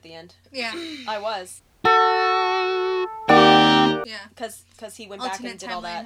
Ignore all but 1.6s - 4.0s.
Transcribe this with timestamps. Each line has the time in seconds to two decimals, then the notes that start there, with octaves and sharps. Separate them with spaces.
1.85 F#4 A4
3.29 D#2 A#3 C4 G4 D5 F#5 G5 A#5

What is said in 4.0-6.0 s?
Yeah. Because because he went back and did all that.